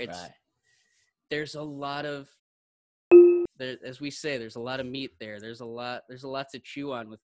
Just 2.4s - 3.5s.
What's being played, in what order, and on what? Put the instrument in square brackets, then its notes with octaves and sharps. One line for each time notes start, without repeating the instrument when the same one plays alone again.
[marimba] F4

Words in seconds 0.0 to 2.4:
it's. Right. There's a lot of